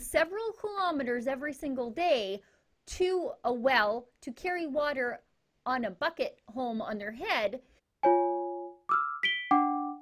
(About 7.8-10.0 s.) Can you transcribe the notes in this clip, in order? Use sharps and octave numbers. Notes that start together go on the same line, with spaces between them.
F4 C#5 G#5
D6 E6 F6
B6 D7 G7
D4 F#5 G5 D6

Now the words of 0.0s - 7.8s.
several kilometers every single day to a well to carry water on a bucket home on their head.